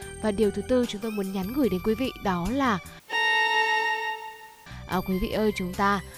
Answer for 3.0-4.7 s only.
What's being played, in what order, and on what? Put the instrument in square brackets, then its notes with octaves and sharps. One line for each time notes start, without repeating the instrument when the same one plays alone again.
[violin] A4 A#5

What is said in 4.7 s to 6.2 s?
à, quý vị ơi chúng ta